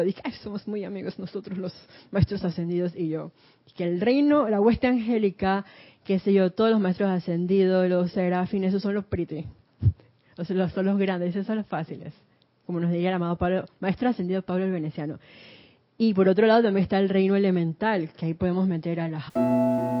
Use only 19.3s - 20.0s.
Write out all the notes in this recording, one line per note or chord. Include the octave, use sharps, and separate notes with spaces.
B2 E5
B2